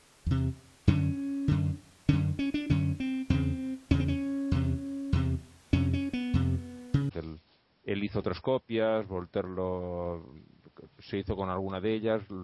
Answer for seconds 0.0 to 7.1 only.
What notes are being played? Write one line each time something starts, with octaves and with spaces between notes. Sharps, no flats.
E2 C3
F#2 D3 C#4
F#2 D3
F#2 D3 C#4
C#4
D4
F#2 D3 C#4
C4
E2 C#3 C4
E2 C#3 C#4
C4
C#4
E2 C3
E2 C3
F2 C3 C#4
C#4
B3
F2 C3
C#3